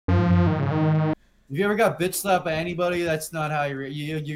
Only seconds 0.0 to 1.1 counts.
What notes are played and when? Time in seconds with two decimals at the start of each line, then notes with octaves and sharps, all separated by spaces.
0.08 F#2 F3
0.18 G#2
0.28 F#2
0.47 G#2 D#3
0.59 C#3
0.71 D#3